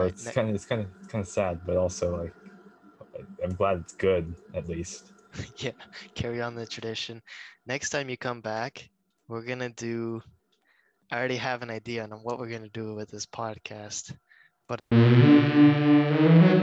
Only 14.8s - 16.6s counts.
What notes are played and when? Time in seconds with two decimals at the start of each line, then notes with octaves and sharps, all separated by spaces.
14.91 A#2
15.05 B2
15.20 D3
16.10 D#3
16.26 E3
16.41 F#3